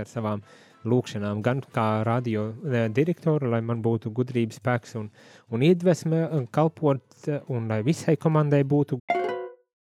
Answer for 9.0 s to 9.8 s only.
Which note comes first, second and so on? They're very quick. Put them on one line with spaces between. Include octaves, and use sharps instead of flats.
F5 F#4 C5 G#4 B4